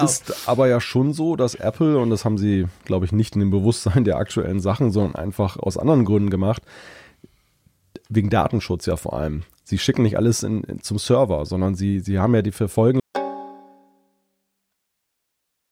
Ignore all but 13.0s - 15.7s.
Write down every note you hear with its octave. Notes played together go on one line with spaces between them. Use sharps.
G3 C#4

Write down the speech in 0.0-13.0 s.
ist aber ja schon so, dass Apple, und das haben sie, glaube ich, nicht in dem Bewusstsein der aktuellen Sachen, sondern einfach aus anderen Gründen gemacht, wegen Datenschutz ja vor allem. Sie schicken nicht alles in, in, zum Server, sondern sie, sie haben ja, die verfolgen